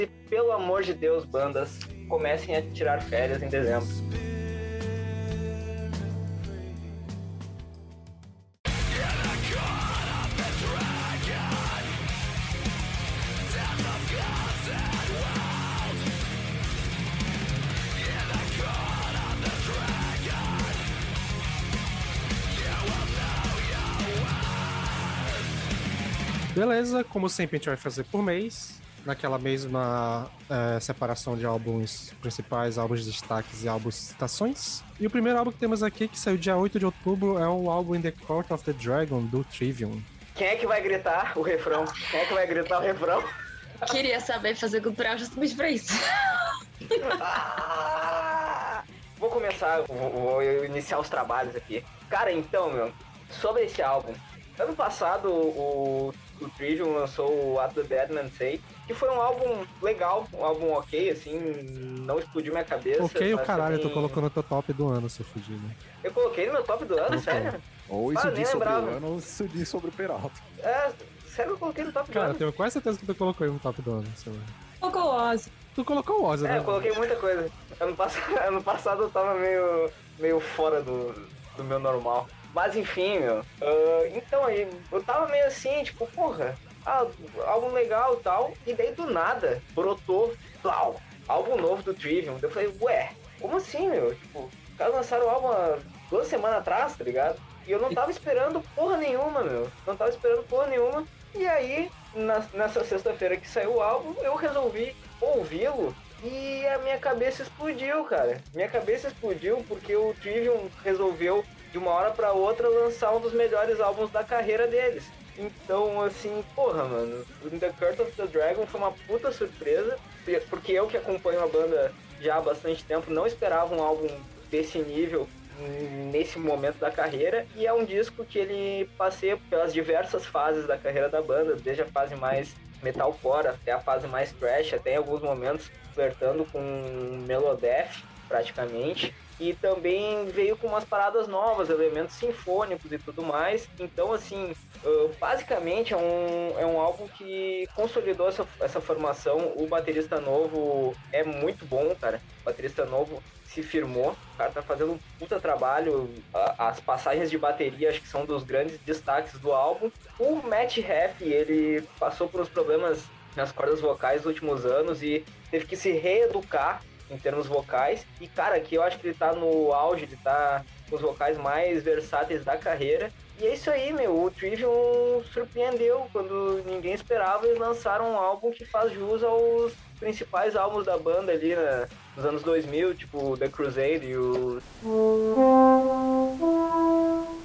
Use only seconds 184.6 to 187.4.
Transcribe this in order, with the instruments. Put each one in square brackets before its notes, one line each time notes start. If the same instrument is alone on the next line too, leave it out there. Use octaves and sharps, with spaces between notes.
[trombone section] A3
C4
C4
E4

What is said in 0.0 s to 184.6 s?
e pelo amor de Deus, bandas, comecem a tirar férias em dezembro. Beleza, como sempre a gente vai fazer por mês, naquela mesma é, separação de álbuns principais, álbuns de destaques e álbuns citações. E o primeiro álbum que temos aqui, que saiu dia 8 de outubro, é o álbum In the Court of the Dragon, do Trivium. Quem é que vai gritar o refrão? Quem é que vai gritar o refrão? Queria saber fazer cultural justamente pra isso. Ah! vou começar, vou, vou iniciar os trabalhos aqui. Cara, então, meu, sobre esse álbum. Ano passado, o, o Trivium lançou o What the Dead Man Say, que foi um álbum legal, um álbum ok, assim, não explodiu minha cabeça. Ok, o caralho, também... eu tô colocando no teu top do ano, seu fudido. Eu coloquei no meu top do ano, sério? Ou isso ah, diz sobre lembrava. o ano, ou isso diz sobre o Peralta. É, sério, eu coloquei no top Cara, do ano. Cara, tenho quase certeza que tu colocou no top do ano, seu Colocou o Ozzy. Tu colocou o Ozzy, é, né? eu coloquei muita coisa. Ano passado, ano passado eu tava meio, meio fora do, do meu normal. Mas enfim, meu. Uh, então aí, eu tava meio assim, tipo, porra, ah, álbum legal e tal. E daí do nada brotou, plau, álbum novo do Trivium. Eu falei, ué, como assim, meu? Tipo, os caras lançaram o álbum duas semanas atrás, tá ligado? E eu não tava esperando porra nenhuma, meu. Não tava esperando porra nenhuma. E aí, na, nessa sexta-feira que saiu o álbum, eu resolvi ouvi-lo e a minha cabeça explodiu, cara. Minha cabeça explodiu porque o Trivium resolveu, de uma hora para outra, lançar um dos melhores álbuns da carreira deles. Então, assim, porra, mano, The Curse of the Dragon foi uma puta surpresa, porque eu que acompanho a banda já há bastante tempo não esperava um álbum desse nível nesse momento da carreira e é um disco que ele passeia pelas diversas fases da carreira da banda, desde a fase mais metalcore até a fase mais thrash, até em alguns momentos flertando com melodeath praticamente e também veio com umas paradas novas, elementos sinfônicos e tudo mais. Então, assim, basicamente é um, é um álbum que consolidou essa, essa formação. O baterista novo é muito bom, cara. O baterista novo se firmou, o cara tá fazendo um puta trabalho. As passagens de bateria acho que são dos grandes destaques do álbum. O Matt Heff, ele passou por uns problemas nas cordas vocais nos últimos anos e teve que se reeducar em termos vocais. E, cara, aqui eu acho que ele tá no auge, ele tá os vocais mais versáteis da carreira. E é isso aí, meu. O Trivium surpreendeu quando ninguém esperava. Eles lançaram um álbum que faz jus aos principais álbuns da banda ali né, nos anos 2000, tipo The Crusade e o